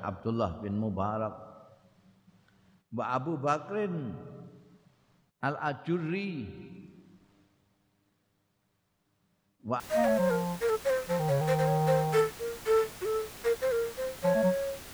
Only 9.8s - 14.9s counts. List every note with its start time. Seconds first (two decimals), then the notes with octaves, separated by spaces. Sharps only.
9.91 D#5
9.96 A#3
10.04 A3 C#5
10.17 F#3 C5
10.30 F3 A#4
10.61 A#4
10.69 A4
10.85 C#5
10.90 C5
11.09 F3 C5
11.19 D#3
11.28 C#3 C#5
11.41 D#3
11.48 C5
11.59 C5
11.68 C#5
11.87 C5
12.13 A4
12.39 A#4
12.67 A4
13.01 F#4
13.05 A4
13.45 A#4
13.62 C5
13.72 A#4
13.97 C5
14.23 F3 C#5
14.35 A3
14.43 F#3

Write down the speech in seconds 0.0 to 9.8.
Abdullah bin Mubarak Mbak Abu Bakrin Al-Ajurri wa